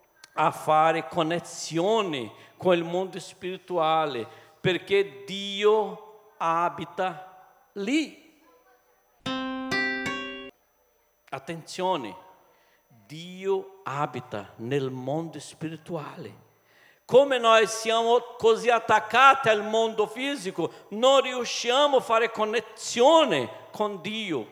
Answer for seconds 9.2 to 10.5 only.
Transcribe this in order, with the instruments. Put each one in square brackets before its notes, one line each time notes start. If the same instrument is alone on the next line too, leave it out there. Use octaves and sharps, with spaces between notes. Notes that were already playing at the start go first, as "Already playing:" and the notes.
[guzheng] C4
G4
C#5